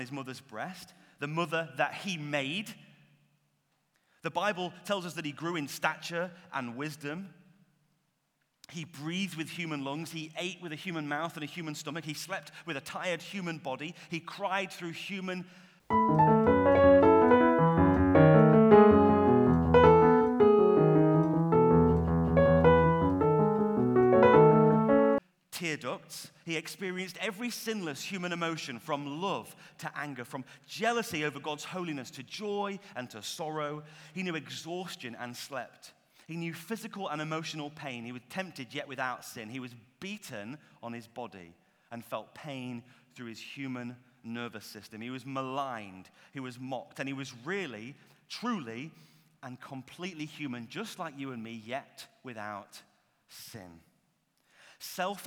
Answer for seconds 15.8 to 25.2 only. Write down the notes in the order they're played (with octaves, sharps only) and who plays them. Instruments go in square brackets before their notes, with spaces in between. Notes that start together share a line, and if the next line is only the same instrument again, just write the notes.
[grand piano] A3 [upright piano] B5
[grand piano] D#3
[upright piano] A5
[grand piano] A3
[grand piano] F#2 [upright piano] B4
[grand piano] C#4
[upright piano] C#5
[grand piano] F#2
[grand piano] E4 [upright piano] A4
[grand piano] B3
[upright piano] B4
[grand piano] E4
E3
F#2
F#2
[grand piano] D#3 [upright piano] C#5
[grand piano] A3
A3
[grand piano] G#3 [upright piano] G#4
[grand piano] F#2
G#3
B2
E2
E2
[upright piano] B4
[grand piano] E3 [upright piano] A4
[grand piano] B3
B3
[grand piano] A3 [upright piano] G#4
[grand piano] F#3
D#3
D#4
E3
E3
[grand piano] B2 [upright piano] A4
[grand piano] E2
E2
E2
E2
[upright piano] C#5
[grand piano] E2
[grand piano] E3 [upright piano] B4
[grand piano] E3
F#2
[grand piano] D#3 [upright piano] A4
[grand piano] G#3
G#3
B2
F#4
[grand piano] A3 [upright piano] C#5
[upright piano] B4
[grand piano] D#3 [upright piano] A4
[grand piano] A3
A3
C#4